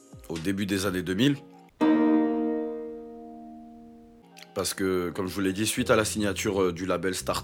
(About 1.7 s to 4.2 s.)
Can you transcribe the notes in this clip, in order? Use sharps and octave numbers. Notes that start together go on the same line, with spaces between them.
A#3 D#4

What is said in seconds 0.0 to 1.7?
au début des années 2000.